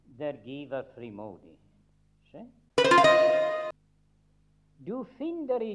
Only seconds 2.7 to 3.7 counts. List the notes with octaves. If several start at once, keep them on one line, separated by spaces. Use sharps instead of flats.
B4
C5
F4
F5
D#5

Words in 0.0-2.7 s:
der giver frimodighet.